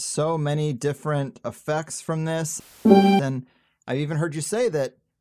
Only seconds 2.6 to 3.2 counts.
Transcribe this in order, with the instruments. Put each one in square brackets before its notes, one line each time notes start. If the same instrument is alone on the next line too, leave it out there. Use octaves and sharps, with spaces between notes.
[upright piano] A3
[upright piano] G3 [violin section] G5